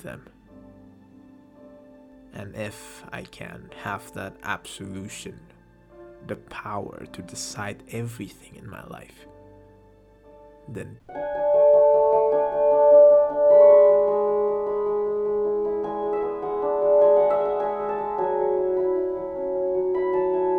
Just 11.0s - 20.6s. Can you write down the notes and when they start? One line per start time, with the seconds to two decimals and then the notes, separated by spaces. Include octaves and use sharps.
11.09 F#5
11.15 D4 G#5
11.35 D4 G#5
11.54 A3
11.73 A3
11.94 A3
12.12 A3
12.32 D4 G#5
12.52 A3
12.71 D4
12.91 D4
13.10 D4
13.30 D4
13.50 G#3 B5
13.60 C#6
13.69 G#3 B5
13.89 G#3
14.08 G#3
14.27 G#3
14.48 G#3
14.66 G#3 B5
14.86 G#3
15.06 G#3
15.25 G#3
15.45 E4
15.65 E4
15.83 G#3 G#5
16.03 G#3
16.13 E5
16.22 B3
16.42 G#3 F#5
16.62 D4
16.82 G#3
17.01 G#3 G#5
17.16 G#3 F#5
17.30 E5
17.40 G#3
17.45 F#5
17.60 G#3 G#5
17.79 G#3
17.89 A5
17.98 G#3
18.18 F#3 G#5
18.38 F#3
18.57 E4
18.77 E4 B5
18.96 E4
19.16 F#3
19.35 C#4
19.55 C#4
19.74 F#3
19.94 E4 B5
20.13 F#3 A5
20.33 E4 G#5